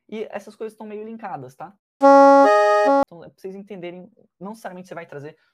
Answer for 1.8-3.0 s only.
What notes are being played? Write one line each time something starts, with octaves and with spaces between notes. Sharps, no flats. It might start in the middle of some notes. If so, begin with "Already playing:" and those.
C#4
G#4 D#5
C#4